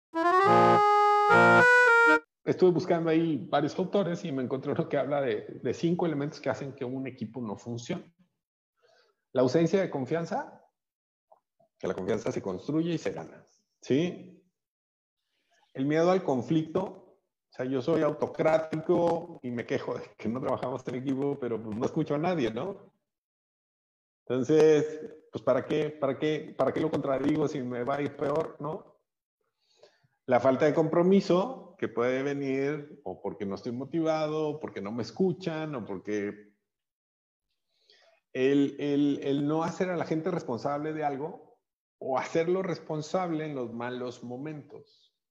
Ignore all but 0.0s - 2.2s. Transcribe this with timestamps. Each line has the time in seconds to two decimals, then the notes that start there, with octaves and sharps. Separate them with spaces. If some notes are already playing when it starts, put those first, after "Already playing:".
0.15 E4
0.23 F4
0.31 F#4
0.39 G4
0.46 A#2 F3 G#4
1.30 A#2 F3 A#4
1.58 B4
1.86 A#4
2.08 D#4